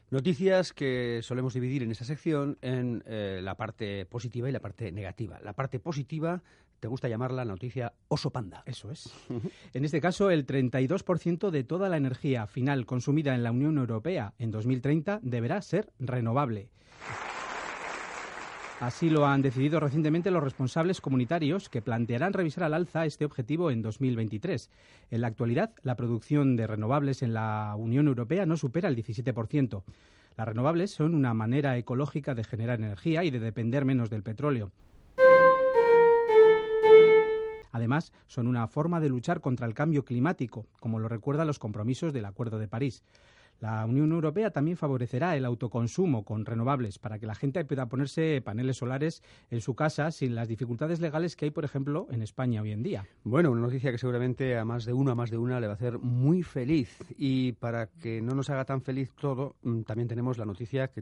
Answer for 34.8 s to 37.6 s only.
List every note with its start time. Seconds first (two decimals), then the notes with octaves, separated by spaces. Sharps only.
35.19 C5
35.75 A#4
36.29 A4
36.83 A4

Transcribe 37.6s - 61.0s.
Además, son una forma de luchar contra el cambio climático, como lo recuerdan los compromisos del Acuerdo de París. La Unión Europea también favorecerá el autoconsumo con renovables para que la gente pueda ponerse paneles solares en su casa sin las dificultades legales que hay, por ejemplo, en España hoy en día. Bueno, una noticia que seguramente a más de uno, a más de una le va a hacer muy feliz. Y para que no nos haga tan feliz todo, mm, también tenemos la noticia que